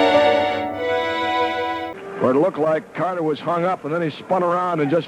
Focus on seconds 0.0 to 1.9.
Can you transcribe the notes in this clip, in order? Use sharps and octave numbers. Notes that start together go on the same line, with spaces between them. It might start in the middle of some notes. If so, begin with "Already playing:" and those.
Already playing: D4 A#4 C#5 E5 F#5
D5
E4 B4 F#5